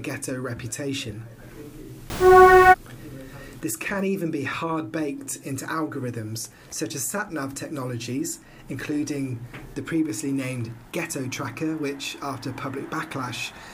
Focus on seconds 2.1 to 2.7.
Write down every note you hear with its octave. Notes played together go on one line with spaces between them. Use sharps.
F#4